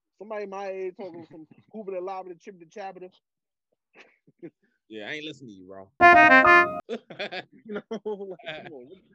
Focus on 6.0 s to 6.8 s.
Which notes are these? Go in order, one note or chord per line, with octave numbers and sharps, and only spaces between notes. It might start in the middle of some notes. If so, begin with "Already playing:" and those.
F4 F5
D#4 F5
D#5
C4
F4 D#6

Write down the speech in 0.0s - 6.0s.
somebody my age talking from Hoover the Lobby, the Chip the Chapter. Yeah, I ain't listening to you, bro.